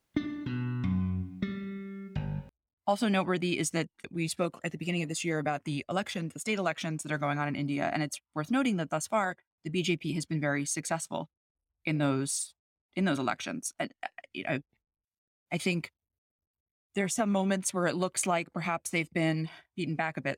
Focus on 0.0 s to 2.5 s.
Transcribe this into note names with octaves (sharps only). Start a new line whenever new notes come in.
D4
B2
F#2
G3
G1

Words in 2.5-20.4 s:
Also noteworthy is that we spoke at the beginning of this year about the elections, the state elections that are going on in India. And it's worth noting that thus far, the BJP has been very successful in those in those elections. And, uh, you know, I think there are some moments where it looks like perhaps they've been beaten back a bit.